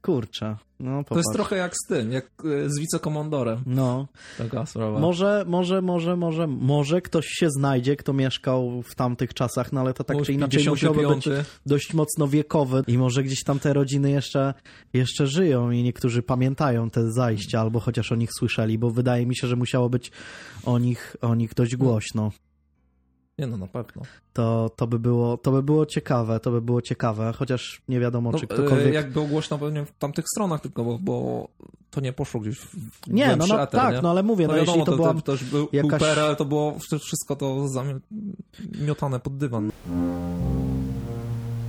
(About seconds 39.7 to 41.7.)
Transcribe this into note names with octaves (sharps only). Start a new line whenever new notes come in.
F2
C2
A#2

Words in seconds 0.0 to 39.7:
Kurczę. No, to jest trochę jak z tym, jak e, z wicekomandorem. No. Taka sprawa. Może, może, może, może, może ktoś się znajdzie, kto mieszkał w tamtych czasach, no ale to tak czy inaczej musiałby być dość mocno wiekowy i może gdzieś tam te rodziny jeszcze, jeszcze żyją i niektórzy pamiętają te zajścia, albo chociaż o nich słyszeli, bo wydaje mi się, że musiało być o nich, o nich dość głośno. Nie no, na pewno. To, to, by było, to by było ciekawe, to by było ciekawe, chociaż nie wiadomo, no, czy ktokolwiek... Jak było głośno pewnie w tamtych stronach tylko, bo, bo to nie poszło gdzieś w Nie, no, no eter, tak, nie? no ale mówię, no, no wiadomo, jeśli to, to była to, też był, jakaś... był PRL, to było wszystko to zamiotane pod dywan, nie?